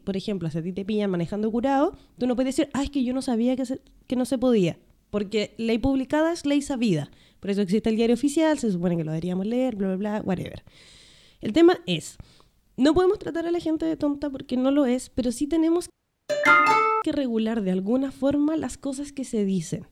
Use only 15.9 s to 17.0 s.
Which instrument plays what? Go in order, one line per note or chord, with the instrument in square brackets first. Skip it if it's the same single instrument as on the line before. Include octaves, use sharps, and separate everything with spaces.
[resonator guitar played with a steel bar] D5
[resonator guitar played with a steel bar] D4 F4 [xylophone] D#6 F6 C7
[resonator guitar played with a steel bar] A4 A5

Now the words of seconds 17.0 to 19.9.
que regular de alguna forma las cosas que se dicen.